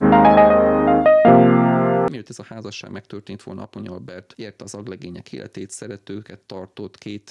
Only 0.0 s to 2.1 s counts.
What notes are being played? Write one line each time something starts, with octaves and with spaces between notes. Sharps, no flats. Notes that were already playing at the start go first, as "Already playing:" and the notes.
Already playing: D#2 D#3 G#3 C4 D#4
F5 A#5
D#5 G#5
D#5 G#5
D#5
F5
D#5
C3 F3 A#3 F5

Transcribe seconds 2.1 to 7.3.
mielőtt ez a házasság megtörtént volna, Apony Albert érte az aglegények életét, szeretőket tartott, két